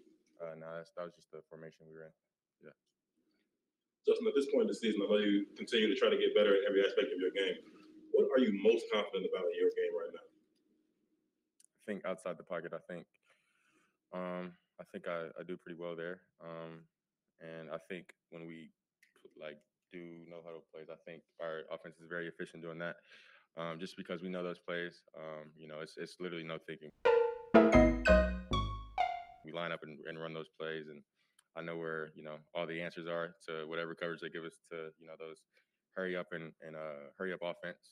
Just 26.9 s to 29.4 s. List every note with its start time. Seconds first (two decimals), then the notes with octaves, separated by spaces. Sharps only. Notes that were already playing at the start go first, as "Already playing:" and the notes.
27.05 A#4 B4 A5
27.54 A3 E4 G#4 A#4 B4 E5
27.72 G#1 B3 E4 D#5 C7
28.05 B1 C5 D#5 D#6 F#6 D#7
28.51 G#1 C#6
28.98 F5 F#5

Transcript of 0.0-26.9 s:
Uh, no, that's, that was just the formation we were in. Yeah. Justin, at this point in the season, I know you continue to try to get better at every aspect of your game. What are you most confident about in your game right now? I think outside the pocket, I think um, I think I, I do pretty well there. Um, and I think when we like do no huddle plays, I think our offense is very efficient doing that. Um, just because we know those plays, um, you know, it's it's literally no thinking.